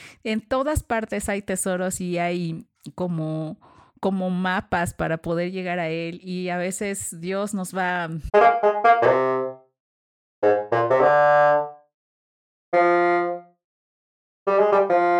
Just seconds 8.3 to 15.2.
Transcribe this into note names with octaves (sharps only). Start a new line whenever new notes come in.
G#3
A#3
G#3
A#3
A#2
C3
G#2
A#2
C3
D3
F3
G3
G#3
G3
F3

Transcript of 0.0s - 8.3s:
en todas partes hay tesoros y hay como como mapas para poder llegar a Él y a veces Dios nos va